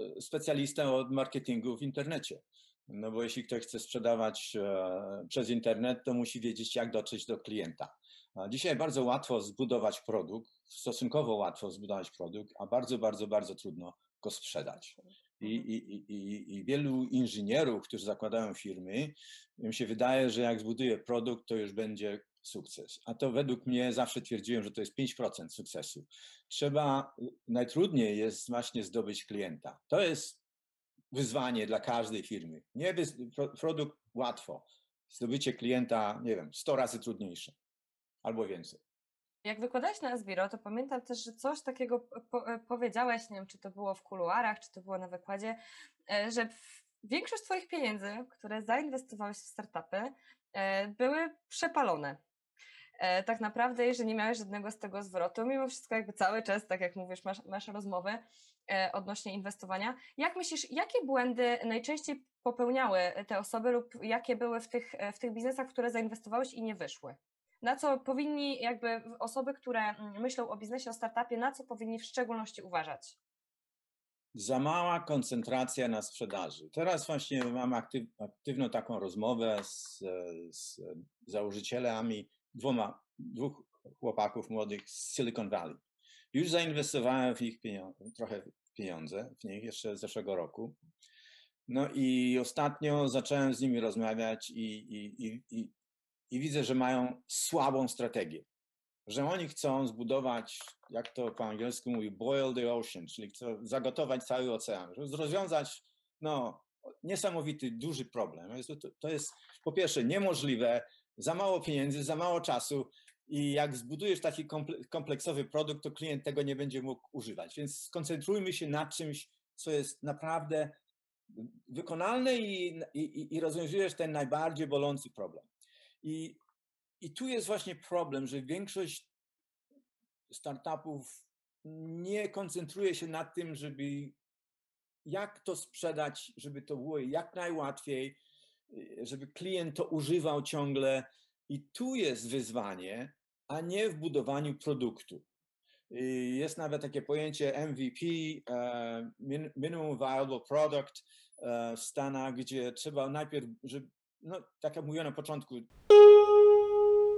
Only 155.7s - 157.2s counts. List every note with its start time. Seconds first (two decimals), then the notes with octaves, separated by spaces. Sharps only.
155.90 G#4